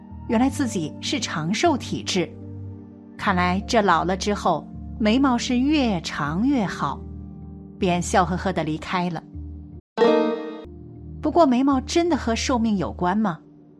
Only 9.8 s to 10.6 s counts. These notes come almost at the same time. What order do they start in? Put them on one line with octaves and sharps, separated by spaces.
A3 A#4 A#3 D#4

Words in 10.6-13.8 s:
不过，眉毛真的和寿命有关吗？